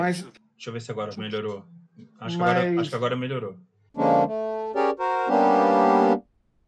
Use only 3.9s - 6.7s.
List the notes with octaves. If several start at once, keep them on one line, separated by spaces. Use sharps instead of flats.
D3 F3 G#3 A#3 C#4 D4
A3
C#4 G4 G#4 A#4 C#5 D5
F#4 A#4 C5
G3 A#3 B3 C#4 D4 G4